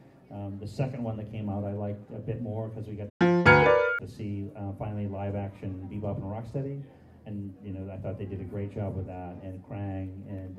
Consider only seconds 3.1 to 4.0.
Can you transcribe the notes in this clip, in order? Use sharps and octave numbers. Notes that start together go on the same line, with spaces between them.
F3
D2 B4 A#5 F6 G#6 C#7
A#4 B4 D5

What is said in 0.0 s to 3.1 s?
Um, the second one that came out, I liked a bit more because we got